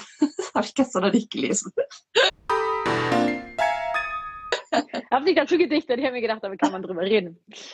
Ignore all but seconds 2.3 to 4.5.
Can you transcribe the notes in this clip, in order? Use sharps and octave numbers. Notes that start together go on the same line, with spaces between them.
G4 A4 A#5 B5 D#6 G6
E2 G2 B2 D3 E3
A#3 C4 D4 F4 F5
C7
E5 F5 G#5 A#5 G#6 C#7
D#6 G#6 A6 D#7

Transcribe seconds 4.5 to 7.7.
Hab nicht dazu gedichtet, ich habe mir gedacht, damit kann man drüber reden.